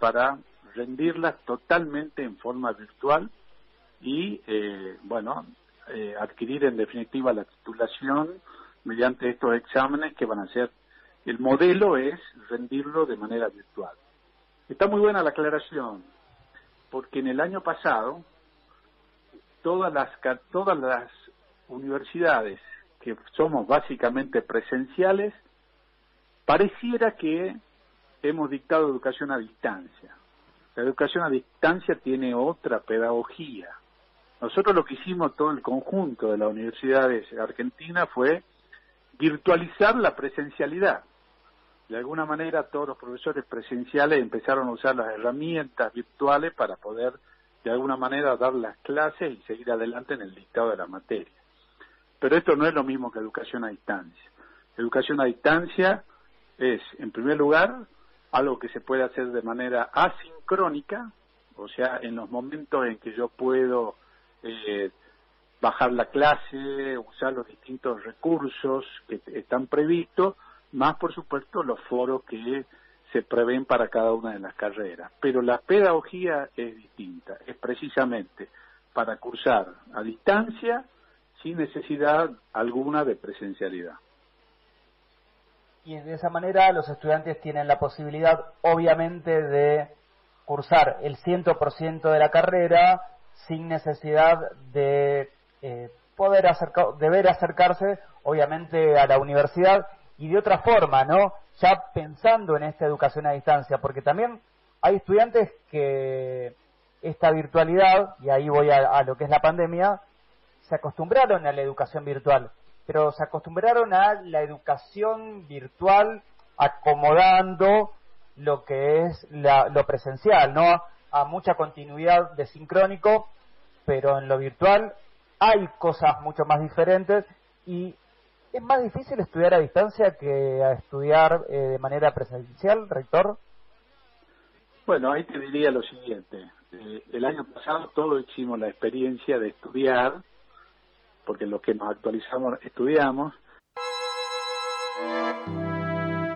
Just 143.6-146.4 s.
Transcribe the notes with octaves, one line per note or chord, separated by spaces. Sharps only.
B4 G#5 C6 E6
A#3 E4 D5
G2 E3 E4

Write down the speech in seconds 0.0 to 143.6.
para rendirlas totalmente en forma virtual y, eh, bueno, eh, adquirir en definitiva la titulación mediante estos exámenes que van a ser, el modelo es rendirlo de manera virtual. Está muy buena la aclaración, porque en el año pasado todas las, todas las universidades que somos básicamente presenciales, pareciera que hemos dictado educación a distancia. La educación a distancia tiene otra pedagogía. Nosotros lo que hicimos todo el conjunto de las universidades argentinas fue virtualizar la presencialidad. De alguna manera todos los profesores presenciales empezaron a usar las herramientas virtuales para poder de alguna manera dar las clases y seguir adelante en el dictado de la materia. Pero esto no es lo mismo que educación a distancia. Educación a distancia es, en primer lugar, algo que se puede hacer de manera asincrónica, o sea, en los momentos en que yo puedo eh, bajar la clase, usar los distintos recursos que están previstos, más por supuesto los foros que se prevén para cada una de las carreras. Pero la pedagogía es distinta, es precisamente para cursar a distancia sin necesidad alguna de presencialidad y de esa manera los estudiantes tienen la posibilidad, obviamente, de cursar el 100% de la carrera sin necesidad de eh, poder acercar, deber acercarse, obviamente, a la universidad y de otra forma, ¿no? Ya pensando en esta educación a distancia, porque también hay estudiantes que esta virtualidad, y ahí voy a lo que es la pandemia, se acostumbraron a la educación virtual pero se acostumbraron a la educación virtual acomodando lo que es lo presencial, ¿no? A mucha continuidad de sincrónico, pero en lo virtual hay cosas mucho más diferentes y ¿Es más difícil estudiar a distancia que a estudiar eh, de manera presencial, rector? Bueno, ahí te diría lo siguiente. Eh, el año pasado todos hicimos la experiencia de estudiar, porque los que nos actualizamos estudiamos,